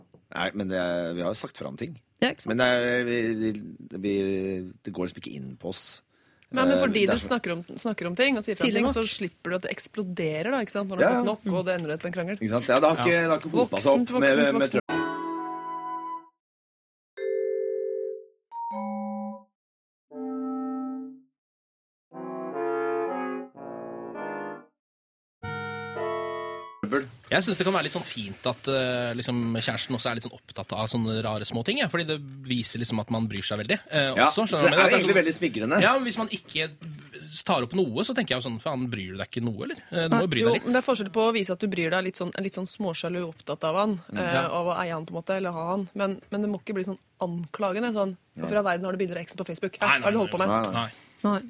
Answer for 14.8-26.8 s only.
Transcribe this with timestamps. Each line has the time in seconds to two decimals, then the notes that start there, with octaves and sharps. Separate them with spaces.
14.89 C#3 E3 A3 D4 E4 F#4 B5 F#7
15.37 F#5
17.17 G4 A4 C5
18.52 A#5
18.71 G#3 C#5 G5 B5
20.11 D3 C4
22.13 E3 F#3 C4
22.52 C#3 F4 A4
23.07 F#3 C4 G#4
23.55 A#1 C#3
24.14 D#3 G#3 B3 D4 D#4 F4
25.43 G#2 D3 A#4 F#5
25.95 F4 A4 D#5 E5 B5 C#6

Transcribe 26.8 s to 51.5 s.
trøbbel. Jeg syns det kan være litt sånn fint at eh, liksom, kjæresten også er litt sånn opptatt av sånne rare små ting. Ja, fordi det viser liksom at man bryr seg veldig. eh, Ja, også, så skjønner det er egentlig sånn- veldig smigrende. Ja, Hvis man ikke tar opp noe, så tenker jeg jo sånn Faen, bryr du deg ikke noe, eller? Eh, Du må jo bry deg litt. men det er forskjell på å vise at du bryr deg litt sånn, er litt sånn småsjalu opptatt av han, Mm. Ja. av å eie han på en måte, eller ha han, men, men det må ikke bli sånn anklagende. sånn, Hvorfor i all verden har du bilder av eksen på Facebook? Hæ? Nei, Hva har du holdt på med? Nei, nei. Nei.